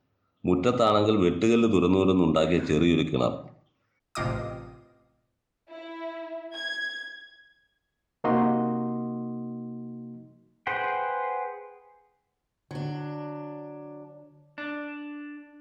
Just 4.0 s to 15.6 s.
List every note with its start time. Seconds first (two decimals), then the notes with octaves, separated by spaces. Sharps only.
4.15 A1 C3 F4 D#5 D6 D#6
5.70 E4
6.52 G#6
8.24 C3 A#3 D#4 F#4 D#5 C6
10.67 G#4 B4 C5 F#5 G5
12.71 D3 F#3 D4
14.58 D4